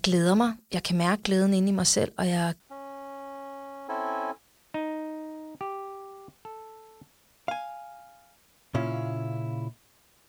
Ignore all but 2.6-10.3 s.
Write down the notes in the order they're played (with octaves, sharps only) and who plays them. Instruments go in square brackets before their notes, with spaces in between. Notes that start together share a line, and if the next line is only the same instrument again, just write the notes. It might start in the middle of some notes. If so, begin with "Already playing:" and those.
[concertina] C#4
C4 C#4 E4 A4 G#5
[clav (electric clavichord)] D#4
G4
A4
[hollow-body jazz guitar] F5 G#5
A#2 C#3 C#4 E4 F4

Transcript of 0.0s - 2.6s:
glæder mig. Jeg kan mærke glæden inde i mig selv, og jeg